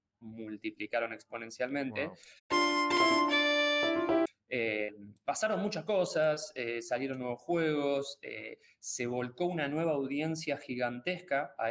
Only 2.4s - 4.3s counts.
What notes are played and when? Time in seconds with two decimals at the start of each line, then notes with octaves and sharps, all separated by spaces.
2.51 D4 F4 C6
2.90 F4 C6
3.00 E4
3.10 D4 F4
3.30 D5
3.83 E4
3.96 F4
4.09 E4 G4